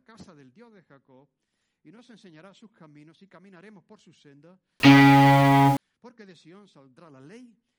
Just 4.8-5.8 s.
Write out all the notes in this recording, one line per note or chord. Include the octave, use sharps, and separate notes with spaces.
C#3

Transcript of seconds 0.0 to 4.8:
casa del Dios de Jacob, y nos enseñará sus caminos, y caminaremos por sus sendas,